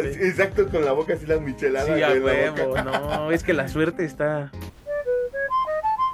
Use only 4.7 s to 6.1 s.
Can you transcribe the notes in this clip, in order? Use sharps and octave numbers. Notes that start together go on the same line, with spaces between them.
D5
B4
C#5
C6
D#5
A5
C6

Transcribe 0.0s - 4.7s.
era- exacto, con la boca así la michelada, Sí, a huevo, boca. no, es que la suerte está...